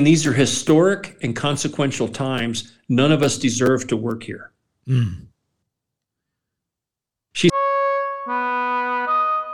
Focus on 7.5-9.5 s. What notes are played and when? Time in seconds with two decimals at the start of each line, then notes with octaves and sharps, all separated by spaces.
7.51 C#5
8.28 B3
9.07 D#5